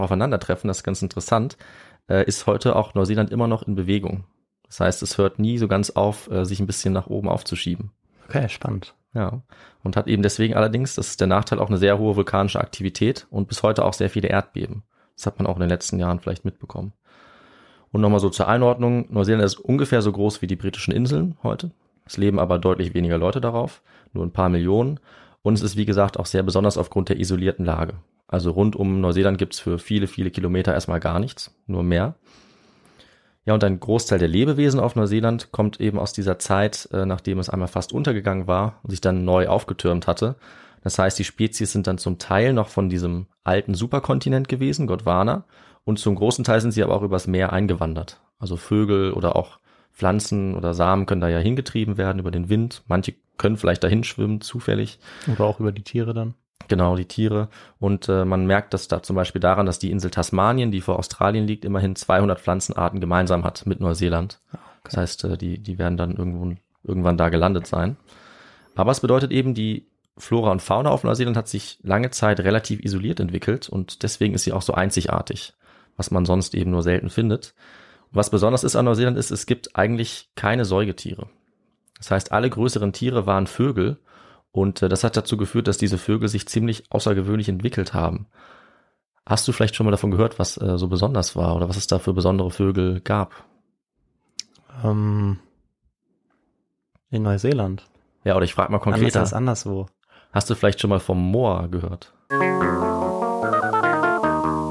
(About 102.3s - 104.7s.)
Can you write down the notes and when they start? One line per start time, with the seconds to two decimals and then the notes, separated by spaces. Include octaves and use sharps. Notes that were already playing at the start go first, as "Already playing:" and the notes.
Already playing: C#3 C#5
102.41 F#3
102.61 F2
102.82 A3
103.02 F#3
103.22 A#3
103.42 A2 F5
103.53 D#5
103.62 A2 F#5
103.73 A4
103.83 D#3 F4
103.93 D#4
104.03 A3 F4
104.23 D#2 D#4
104.44 D#2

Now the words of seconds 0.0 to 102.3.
aufeinandertreffen, das ist ganz interessant, äh, ist heute auch Neuseeland immer noch in Bewegung. Das heißt, es hört nie so ganz auf, äh, sich ein bisschen nach oben aufzuschieben. Okay, spannend. Ja. Und hat eben deswegen allerdings, das ist der Nachteil, auch eine sehr hohe vulkanische Aktivität und bis heute auch sehr viele Erdbeben. Das hat man auch in den letzten Jahren vielleicht mitbekommen. Und nochmal so zur Einordnung. Neuseeland ist ungefähr so groß wie die britischen Inseln heute. Es leben aber deutlich weniger Leute darauf, nur ein paar Millionen. Und es ist, wie gesagt, auch sehr besonders aufgrund der isolierten Lage. Also rund um Neuseeland gibt's für viele, viele Kilometer erstmal gar nichts, nur Meer. Ja, und ein Großteil der Lebewesen auf Neuseeland kommt eben aus dieser Zeit, äh, nachdem es einmal fast untergegangen war und sich dann neu aufgetürmt hatte. Das heißt, die Spezies sind dann zum Teil noch von diesem alten Superkontinent gewesen, Gondwana, und zum großen Teil sind sie aber auch übers Meer eingewandert. Also Vögel oder auch Pflanzen oder Samen können da ja hingetrieben werden über den Wind. Manche können vielleicht dahin schwimmen, zufällig. Oder auch über die Tiere dann. Genau, die Tiere. Und äh, man merkt das da zum Beispiel daran, dass die Insel Tasmanien, die vor Australien liegt, immerhin 200 Pflanzenarten gemeinsam hat mit Neuseeland. Das heißt, äh, die, die werden dann irgendwo, irgendwann da gelandet sein. Aber es bedeutet eben, die Flora und Fauna auf Neuseeland hat sich lange Zeit relativ isoliert entwickelt und deswegen ist sie auch so einzigartig, was man sonst eben nur selten findet. Und was besonders ist an Neuseeland ist, es gibt eigentlich keine Säugetiere. Das heißt, alle größeren Tiere waren Vögel und äh, das hat dazu geführt, dass diese Vögel sich ziemlich außergewöhnlich entwickelt haben. Hast du vielleicht schon mal davon gehört, was äh, so besonders war oder was es da für besondere Vögel gab? Ähm, in Neuseeland. Ja, oder ich frage mal Anders konkreter. als anderswo. Hast du vielleicht schon mal vom Moor gehört?